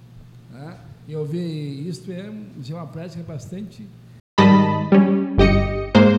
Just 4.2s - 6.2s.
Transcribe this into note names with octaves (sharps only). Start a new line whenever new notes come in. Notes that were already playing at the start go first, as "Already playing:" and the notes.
G#2 D#3 G3 D#5 A5 B5
G3 C#4
G1 G4 D#5 C#7
G#2 G#3 A#3 C5